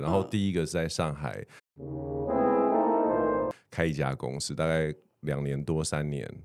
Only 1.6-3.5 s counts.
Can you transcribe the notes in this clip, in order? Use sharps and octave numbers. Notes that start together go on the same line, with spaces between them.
D#2 C#3
G#3 A3 B3 C4 E4 G#4
A3 A#3 D#4 E4 A4 A#4
G#1 A#2 E3 A3 A#3 C5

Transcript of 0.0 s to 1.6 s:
然后第一个是在上海